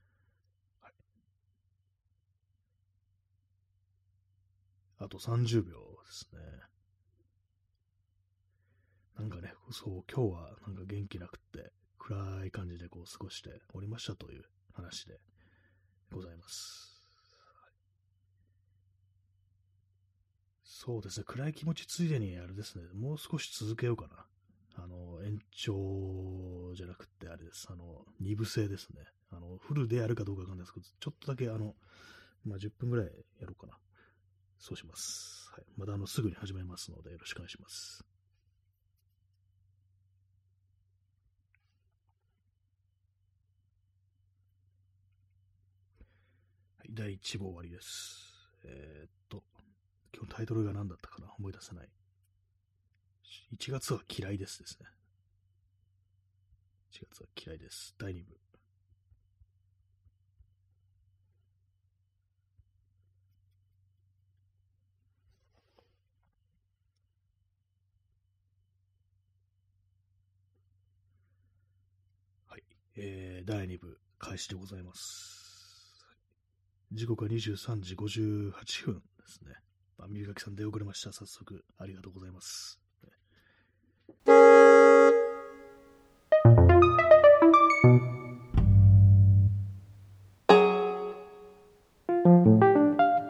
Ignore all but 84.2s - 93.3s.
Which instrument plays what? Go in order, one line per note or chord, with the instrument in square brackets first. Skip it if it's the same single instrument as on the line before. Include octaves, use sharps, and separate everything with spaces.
[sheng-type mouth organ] C#4 G#4 [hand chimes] A#4
[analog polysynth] D#5
A#2
F2
F4
D#6
E5
D#5
D5
E4
D6
C#7
B2
[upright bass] A1 G2
[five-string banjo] F#3 G#4
[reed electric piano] F4
F3
A2
G4
D4
F5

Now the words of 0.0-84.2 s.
はい。あと30秒ですね。なんかね、そう、今日はなんか元気なくって、暗い感じでこう過ごしておりましたという話でございます。そうですね、暗い気持ちついでにあれですね、もう少し続けようかな。あの、延長じゃなくて、あれです。あの、二部制ですね。あの、フルでやるかどうかわかんないですけど、ちょっとだけあの、まあ、10分ぐらいやろうかな。そうします。はい。またあの、すぐに始めますので、よろしくお願いします。い、第1部終わりです。えー、っと、今日タイトルが何だったかな？思い出せない。1月は嫌いですですね。1月は嫌いです。第2部。はい。えー、第2部、開始でございます。時刻は23時58分ですね。あ、みゆかきさん出遅れました。早速、ありがとうございます。